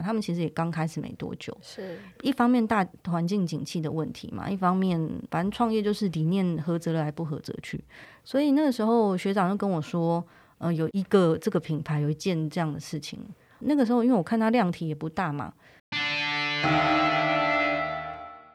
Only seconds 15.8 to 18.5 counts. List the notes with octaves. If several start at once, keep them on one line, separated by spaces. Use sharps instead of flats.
D4 A4
D#2 E5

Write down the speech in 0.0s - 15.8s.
他们其实也刚开始没多久，是一方面大环境景气的问题嘛，一方面反正创业就是理念合则来，不合则去。所以那个时候学长就跟我说：“呃，有一个这个品牌有一件这样的事情。那个时候，因为我看它量体也不大嘛，